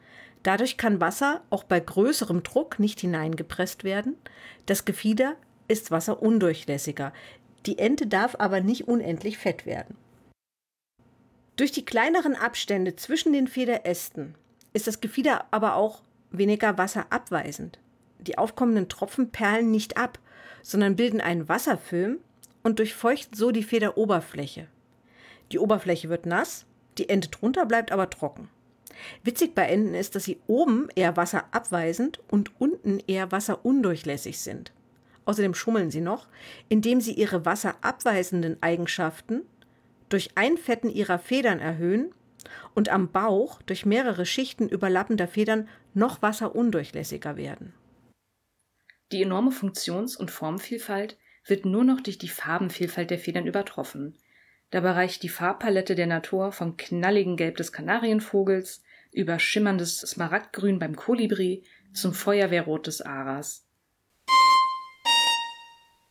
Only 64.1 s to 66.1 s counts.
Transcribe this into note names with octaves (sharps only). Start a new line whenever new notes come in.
C6
A#5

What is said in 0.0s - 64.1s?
Dadurch kann Wasser auch bei größerem Druck nicht hineingepresst werden. Das Gefieder ist wasserundurchlässiger. Die Ente darf aber nicht unendlich fett werden. Durch die kleineren Abstände zwischen den Federästen ist das Gefieder aber auch weniger wasserabweisend. Die aufkommenden Tropfen perlen nicht ab, sondern bilden einen Wasserfilm und durchfeuchten so die Federoberfläche. Die Oberfläche wird nass, die Ente drunter bleibt aber trocken. Witzig bei Enten ist, dass sie oben eher wasserabweisend und unten eher wasserundurchlässig sind. Außerdem schummeln sie noch, indem sie ihre wasserabweisenden Eigenschaften durch Einfetten ihrer Federn erhöhen und am Bauch durch mehrere Schichten überlappender Federn noch wasserundurchlässiger werden. Die enorme Funktions- und Formvielfalt wird nur noch durch die Farbenvielfalt der Federn übertroffen. Dabei reicht die Farbpalette der Natur vom knalligen Gelb des Kanarienvogels über schimmerndes Smaragdgrün beim Kolibri zum Feuerwehrrot des Aras.